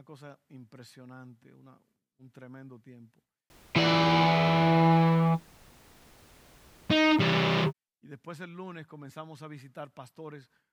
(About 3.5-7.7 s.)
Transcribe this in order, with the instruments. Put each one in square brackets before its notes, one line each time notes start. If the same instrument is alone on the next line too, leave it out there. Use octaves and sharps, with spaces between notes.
[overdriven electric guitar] E3 D5
[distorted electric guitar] D#4
E3 G3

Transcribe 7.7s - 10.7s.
Y después el lunes comenzamos a visitar pastores